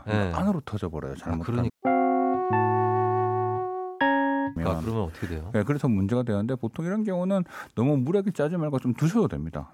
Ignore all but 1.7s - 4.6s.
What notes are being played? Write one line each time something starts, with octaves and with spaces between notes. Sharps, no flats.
C4 F#4 F5
A2 A5
C#4 A#5 G#6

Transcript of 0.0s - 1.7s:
네. 안으로 터져 버려요. 아, 잘못하면.